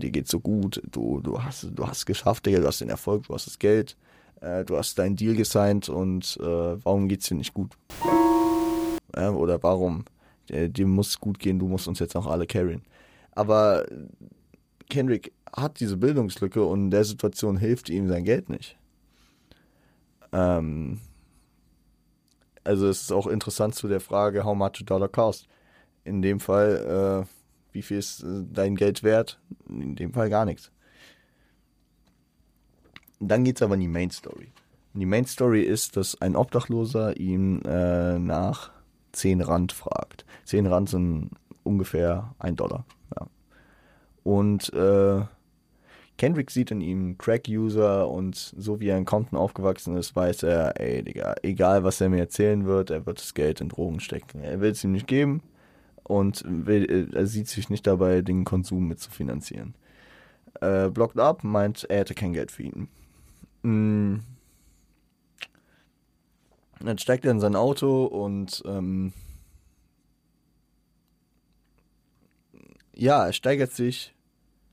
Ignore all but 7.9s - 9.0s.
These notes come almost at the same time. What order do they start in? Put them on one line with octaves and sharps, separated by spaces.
A#5 F4 C#5 E4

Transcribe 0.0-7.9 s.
dir geht's so gut, du, du hast, du hast geschafft, Digga, du hast den Erfolg, du hast das Geld, äh, du hast deinen Deal gesigned und äh, warum geht's dir nicht gut?